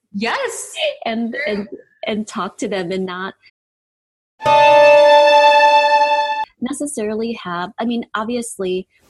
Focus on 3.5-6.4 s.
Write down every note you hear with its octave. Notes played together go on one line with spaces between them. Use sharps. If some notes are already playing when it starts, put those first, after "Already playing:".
D4 D#4 A5